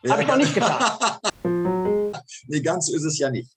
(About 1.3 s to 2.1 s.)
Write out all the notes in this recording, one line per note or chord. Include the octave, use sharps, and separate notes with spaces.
F3
F#3
G#3